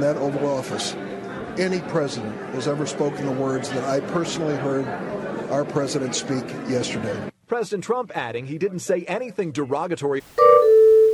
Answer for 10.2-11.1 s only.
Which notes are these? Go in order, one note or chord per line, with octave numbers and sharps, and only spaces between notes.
A#4 B4 D5 D6
A4